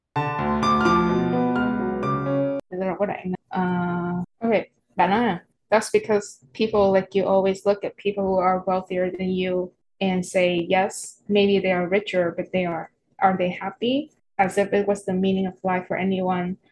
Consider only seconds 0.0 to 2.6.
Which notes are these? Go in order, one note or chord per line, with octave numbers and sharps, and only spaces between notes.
D3 A5
D2
D2 D6
F6
F3 D6
B2
B3
C#2 F6
F#3
C#3 D6
C#4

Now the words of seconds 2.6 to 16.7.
Zara có đoạn uh, okay. bà nói là That's because people like you always look at people who are wealthier than you and say, yes, maybe they are richer, but they are are they happy? As if it was the meaning of life for anyone